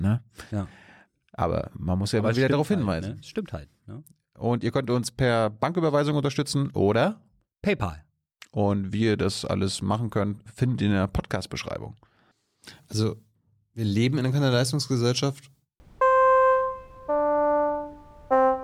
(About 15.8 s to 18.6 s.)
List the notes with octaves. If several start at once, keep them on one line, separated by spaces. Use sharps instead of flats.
C5
D4
C4